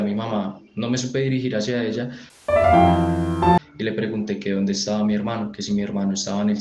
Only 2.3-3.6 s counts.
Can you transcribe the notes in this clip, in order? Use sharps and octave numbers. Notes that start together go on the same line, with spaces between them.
D5
E5
F5
F2 E3 G5
F3 A5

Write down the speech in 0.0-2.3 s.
a mi mamá, no me supe dirigir hacia ella